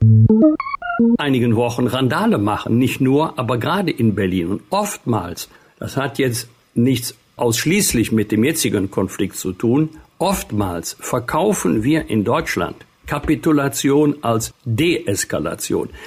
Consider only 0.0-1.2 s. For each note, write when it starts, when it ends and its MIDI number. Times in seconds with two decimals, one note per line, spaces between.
0.02 0.26 45
0.29 0.42 57
0.42 0.55 63
0.60 0.75 85
0.82 0.98 77
0.99 1.15 58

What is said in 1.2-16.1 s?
einigen Wochen Randale machen. Nicht nur, aber gerade in Berlin. Und oftmals, das hat jetzt nichts ausschließlich mit dem jetzigen Konflikt zu tun, oftmals verkaufen wir in Deutschland Kapitulation als Deeskalation.